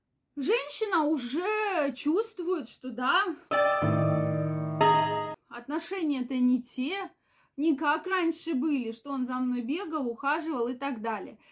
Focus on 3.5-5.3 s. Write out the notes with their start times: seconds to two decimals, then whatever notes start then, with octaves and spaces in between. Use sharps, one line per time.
3.51 D5 D#5 G5 E6
3.82 A2 D#3
4.81 G#4 D#5 A#5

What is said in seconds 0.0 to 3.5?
женщина уже чувствует, что да,